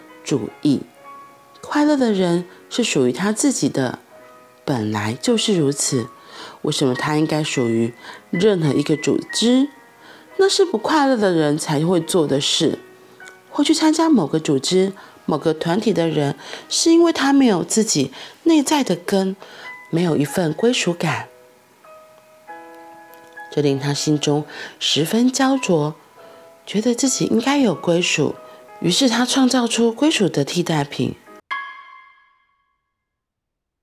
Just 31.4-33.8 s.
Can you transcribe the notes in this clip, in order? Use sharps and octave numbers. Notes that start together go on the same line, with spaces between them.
C6 C#6 G#6 C7